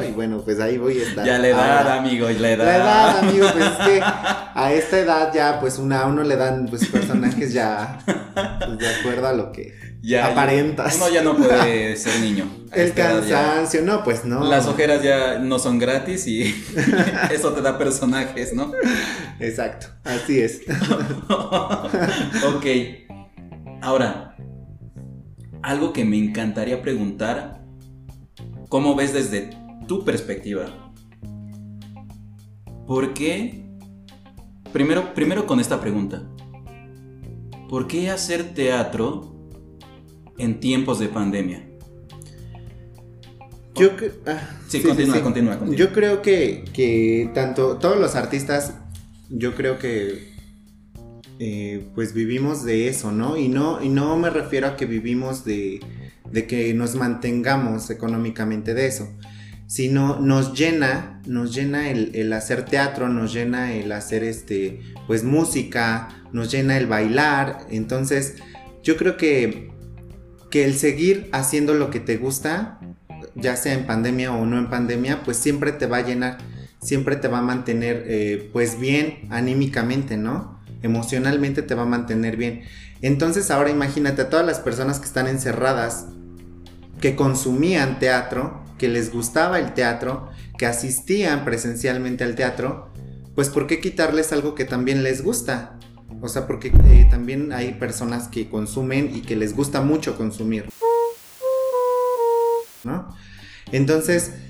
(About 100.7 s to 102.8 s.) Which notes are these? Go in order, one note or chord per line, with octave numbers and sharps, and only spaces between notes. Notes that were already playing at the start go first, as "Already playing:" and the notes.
A#4
C5
B4
A#4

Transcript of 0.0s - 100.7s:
Y bueno, pues ahí voy a estar. Ya la edad, amigo, la edad. La edad, amigo, pues es que a esta edad ya, pues una, a uno le dan pues, personajes ya pues, de acuerdo a lo que ya, aparentas. Uno ya no puede ser niño. El cansancio, no, pues no. Las ojeras ya no son gratis y eso te da personajes, ¿no? Exacto, así es. ok. Ahora, algo que me encantaría preguntar, ¿cómo ves desde tu perspectiva? ¿Por qué? Primero, primero con esta pregunta. ¿Por qué hacer teatro en tiempos de pandemia? Yo ah, sí, continúa, continúa, continúa, Yo creo que, que tanto todos los artistas, yo creo que eh, pues vivimos de eso, ¿no? Y no, y no me refiero a que vivimos de, de que nos mantengamos económicamente de eso, sino nos llena, nos llena el, el, hacer teatro, nos llena el hacer este, pues música, nos llena el bailar, entonces yo creo que, que el seguir haciendo lo que te gusta, ya sea en pandemia o no en pandemia, pues siempre te va a llenar, siempre te va a mantener eh, pues bien anímicamente, ¿no? Emocionalmente te va a mantener bien. Entonces ahora imagínate a todas las personas que están encerradas, que consumían teatro, que les gustaba el teatro, que asistían presencialmente al teatro, pues ¿por qué quitarles algo que también les gusta? O sea, porque eh, también hay personas que consumen y que les gusta mucho consumir,